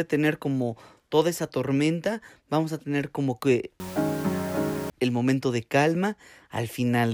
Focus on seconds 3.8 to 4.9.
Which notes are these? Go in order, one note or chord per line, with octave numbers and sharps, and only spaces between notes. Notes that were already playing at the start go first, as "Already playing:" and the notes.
Already playing: F#2
D#3 G#3 C#4
F#2
D#3 G#3 C#4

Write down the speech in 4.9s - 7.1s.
el momento de calma al final